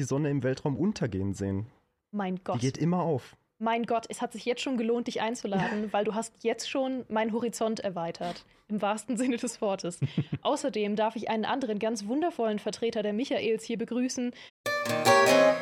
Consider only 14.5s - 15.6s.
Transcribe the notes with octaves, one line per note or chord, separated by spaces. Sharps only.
D5
A#2 D#3
A2 G4 A#4 C#5
E3 C4 C#4 D#5